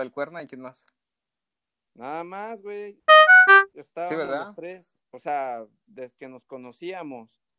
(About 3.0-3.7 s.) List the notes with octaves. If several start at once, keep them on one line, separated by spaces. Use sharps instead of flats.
D#5
F#5
G4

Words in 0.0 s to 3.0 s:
¿El cuerna y quién más? Nada más, güey.